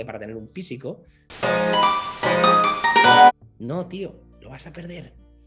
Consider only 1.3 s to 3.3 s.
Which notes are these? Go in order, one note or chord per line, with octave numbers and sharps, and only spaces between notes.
F3 G#3 D#4
B5
D6
F3 G#3 D#4 B5
D#6
D6
A#5
A#4
B2 G#3 B3 D4 B4